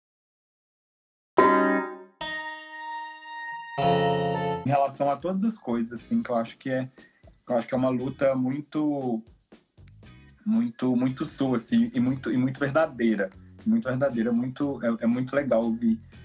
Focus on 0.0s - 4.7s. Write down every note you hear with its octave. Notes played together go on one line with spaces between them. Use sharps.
G3 C#4 D#4 F#4
D#4 A#5
F2 C#3
A4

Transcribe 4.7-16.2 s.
relação a todas as coisas, assim, que eu acho que é, eu acho que é uma luta muito, muito, muito sua, assim, e muito, e muito verdadeira, muito verdadeira, muito, é, é muito legal ouvir,